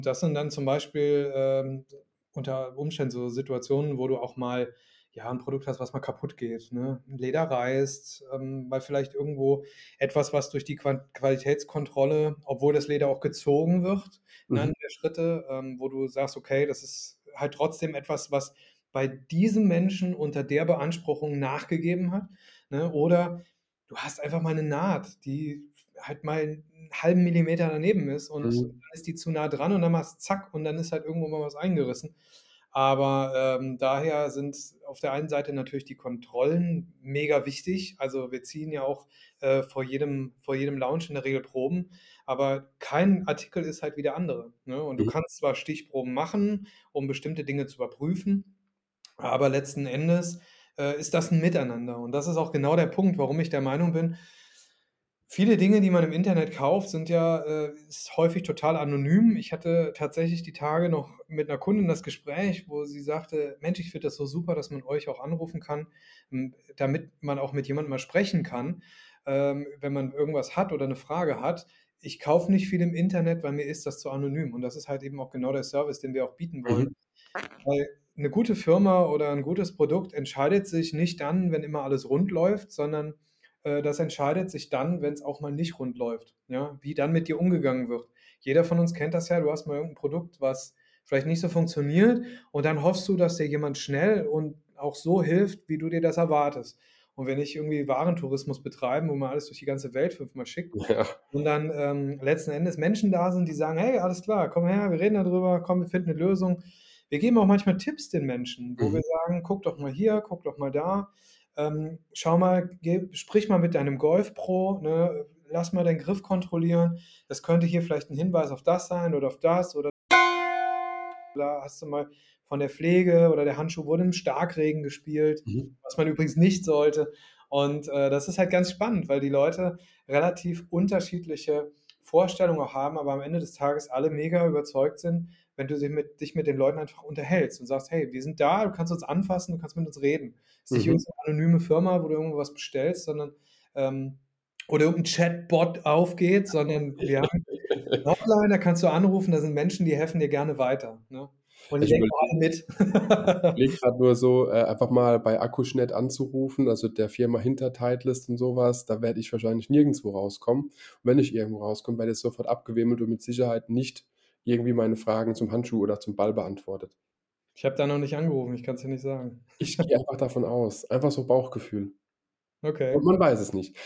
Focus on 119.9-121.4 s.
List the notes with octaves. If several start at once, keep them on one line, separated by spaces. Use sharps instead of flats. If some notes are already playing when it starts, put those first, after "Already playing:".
F4 F#5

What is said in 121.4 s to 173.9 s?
da hast du mal von der Pflege oder der Handschuh wurde im Starkregen gespielt, mhm. was man übrigens nicht sollte. Und äh, das ist halt ganz spannend, weil die Leute relativ unterschiedliche Vorstellungen haben, aber am Ende des Tages alle mega überzeugt sind, wenn du dich mit, dich mit den Leuten einfach unterhältst und sagst, hey, wir sind da, du kannst uns anfassen, du kannst mit uns reden. Es ist nicht mhm. eine anonyme Firma, wo du irgendwas bestellst, sondern ähm, oder irgendein Chatbot aufgeht, sondern wir haben Hotline, da kannst du anrufen, da sind Menschen, die helfen dir gerne weiter. Ne? Und ich denke alle mit. ich gerade nur so, äh, einfach mal bei Akkuschnet anzurufen, also der Firma hinter Titleist und sowas, da werde ich wahrscheinlich nirgendwo rauskommen. Und wenn ich irgendwo rauskomme, werde ich sofort abgewimmelt und mit Sicherheit nicht irgendwie meine Fragen zum Handschuh oder zum Ball beantwortet. Ich habe da noch nicht angerufen, ich kann es dir nicht sagen. Ich gehe einfach davon aus. Einfach so Bauchgefühl. Okay. Und man weiß es nicht.